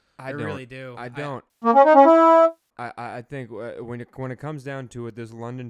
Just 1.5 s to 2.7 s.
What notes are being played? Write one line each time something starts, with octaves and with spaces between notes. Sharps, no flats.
A#3
C#4
D#4
C#4
E4